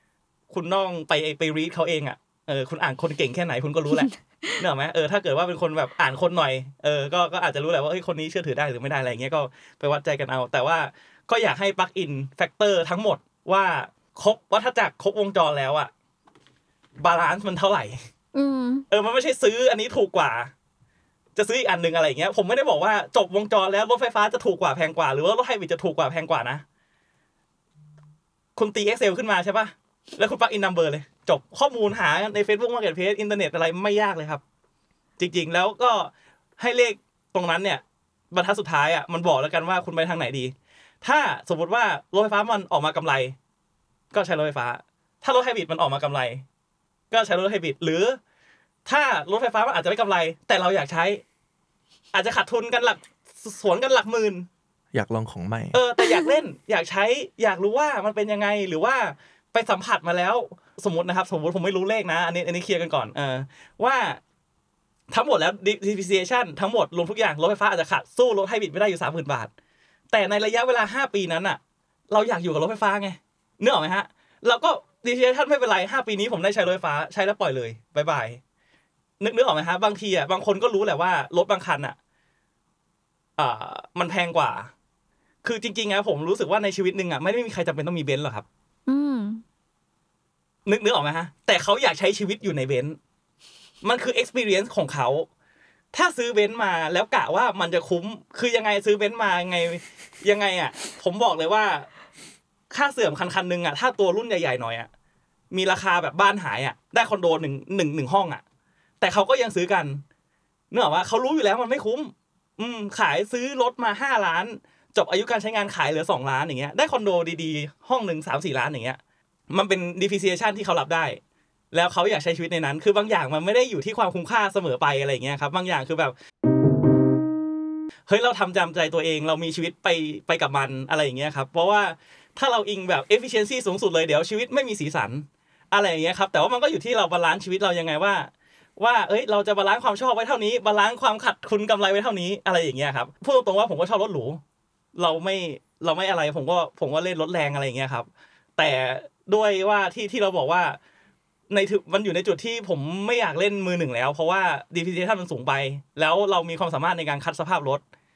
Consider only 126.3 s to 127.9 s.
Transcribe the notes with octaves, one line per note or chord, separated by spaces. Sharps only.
C3 D#4
G1
C3 D#4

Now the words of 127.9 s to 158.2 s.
เฮ้ยเราทำตามใจตัวเองเรามีชีวิตไปไปกับมันอะไรอย่างเงี้ยครับ เพราะว่า ถ้าเราอิงแบบ efficiency สูงสุดเลยเดี๋ยวชีวิตไม่มีสีสัน อะไรอย่างเงี้ยครับ แต่ว่ามันก็อยู่ที่เรา balance ชีวิตเรายังไงว่า ว่า เอ้ย เราจะ balance ความชอบไว้เท่านี้ balance ความขาดทุนกำไรไว้เท่านี้ อะไรอย่างเงี้ยครับ พูดตรงๆว่าผมก็ชอบรถหรู เราไม่เราไม่อะไร ผมก็ ผมก็เล่นรถแรงอะไรอย่างเงี้ยครับแต่ด้วยว่าที่ที่เราบอกว่าในถึมันอยู่ในจุดที่ผมไม่อยากเล่นมือหนึ่งแล้ว เพราะว่า depreciation มันสูงไป แล้วเรามีความสามารถในการคัดสภาพรถ